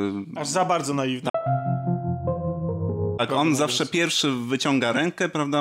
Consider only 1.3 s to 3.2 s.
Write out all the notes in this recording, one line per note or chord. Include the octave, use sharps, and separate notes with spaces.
E5
C3 F5
F3
F3
F2
E3 C5
E3
G2 A#4
A#3 G#4